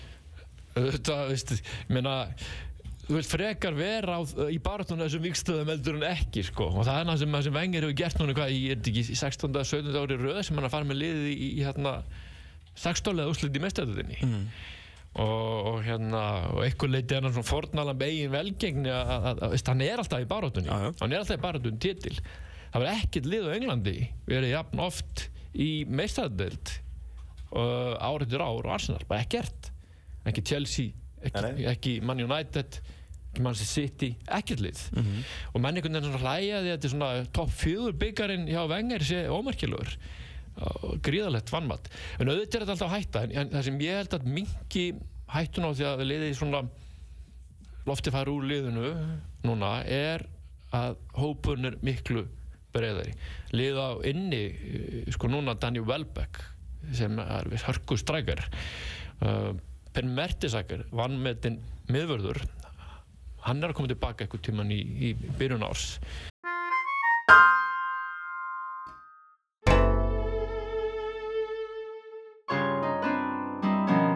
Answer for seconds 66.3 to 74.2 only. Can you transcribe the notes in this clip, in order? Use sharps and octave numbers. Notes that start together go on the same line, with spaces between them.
F4
C6
C#6
A#5
C6 D#6 F6 G6
F#1 C3 E3 A4
G2 C#3 F4 C#5 C6 C#6
D#4
C4 D4 B4
G3 C4 D#4 E4
B2 D#3 F3 B3 C#4